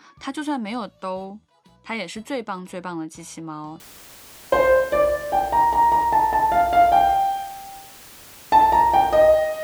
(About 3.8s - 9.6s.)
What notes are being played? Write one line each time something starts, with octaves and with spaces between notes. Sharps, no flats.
C5
D5
G5
A#5
A#5
A#5
A5
A5
F5
F5
G5
A5
A#5
G5
D#5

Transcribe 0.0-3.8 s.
他就算没有兜，他也是最棒最棒的机器猫。